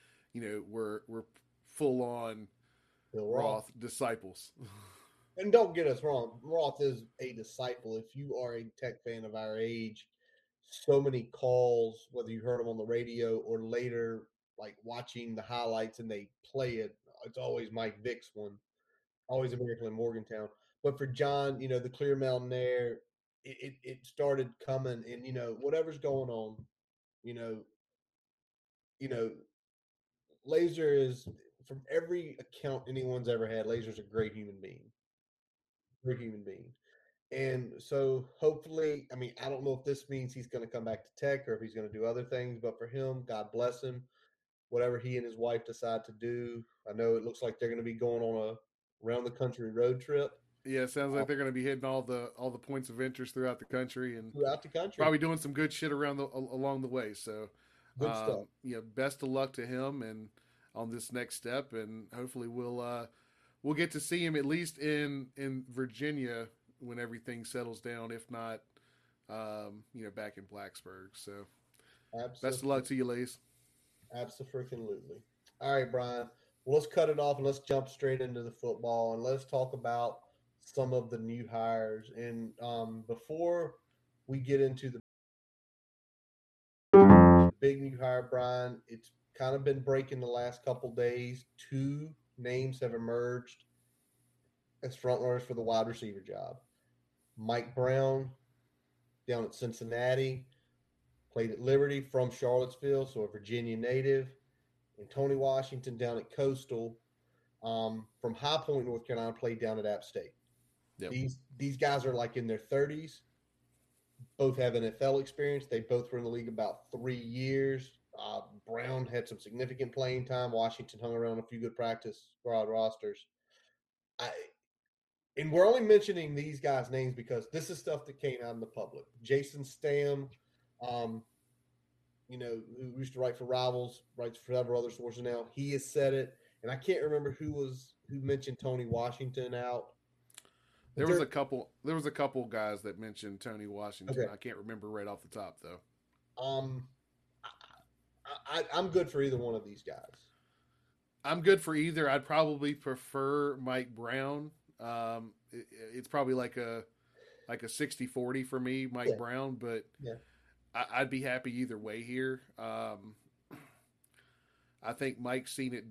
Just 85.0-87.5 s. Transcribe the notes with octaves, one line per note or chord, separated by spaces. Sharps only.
G3
G2
F2